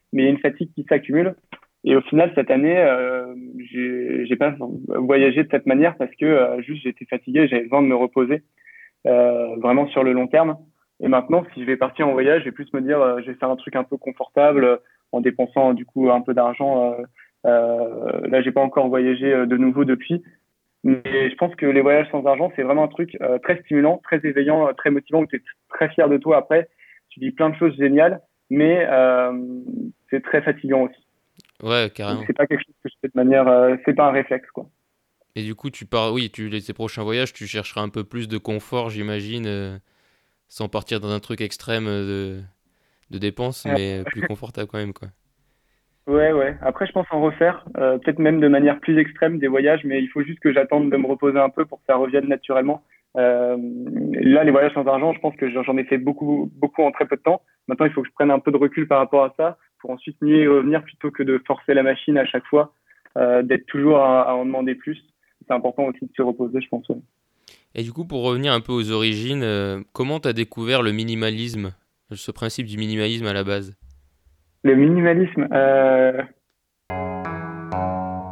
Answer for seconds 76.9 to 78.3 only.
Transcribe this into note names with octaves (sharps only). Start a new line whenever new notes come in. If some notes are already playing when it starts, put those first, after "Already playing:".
Already playing: F#2 G#4
E3
F#2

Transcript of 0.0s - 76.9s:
mais il y a une fatigue qui s'accumule. Et au final, cette année, euh, j'ai pas voyagé de cette manière parce que euh, juste j'étais fatigué, j'avais besoin de me reposer euh, vraiment sur le long terme. Et maintenant, si je vais partir en voyage, je vais plus me dire, je vais faire un truc un peu confortable en dépensant du coup un peu d'argent. Euh, là, j'ai pas encore voyagé de nouveau depuis, mais je pense que les voyages sans argent, c'est vraiment un truc très stimulant, très éveillant, très motivant. Où tu es très fier de toi après. Tu dis plein de choses géniales, mais c'est très fatigant aussi. Ouais, carrément. C'est pas quelque chose que je fais de manière, c'est pas un réflexe quoi. Et du coup, tu pars, oui, tu les tes prochains voyages, tu chercheras un peu plus de confort, j'imagine sans partir dans un truc extrême de, de dépenses, mais plus confortable quand même. Quoi. Ouais, ouais. Après, je pense en refaire, euh, peut-être même de manière plus extrême des voyages, mais il faut juste que j'attende de me reposer un peu pour que ça revienne naturellement. Euh, là, les voyages sans argent, je pense que j'en ai fait beaucoup, beaucoup en très peu de temps. Maintenant, il faut que je prenne un peu de recul par rapport à ça pour ensuite mieux y revenir plutôt que de forcer la machine à chaque fois, euh, d'être toujours à, à, en demander plus. C'est important aussi de se reposer, je pense. Ouais. Et du coup, pour revenir un peu aux origines, euh, comment tu as découvert le minimalisme, ce principe du minimalisme à la base? Le minimalisme, euh,